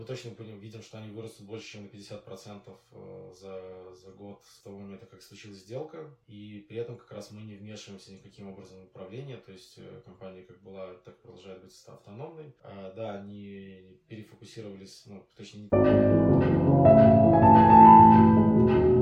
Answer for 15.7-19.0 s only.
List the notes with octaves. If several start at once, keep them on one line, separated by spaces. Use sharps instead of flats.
G#1 D5
G#3
E3
F#1
E3
C#3
A1 E5
A1
E3
G#5
A1 A5
G#5
A3
A5
E3
B5
A1
A1
G#3
E1
E1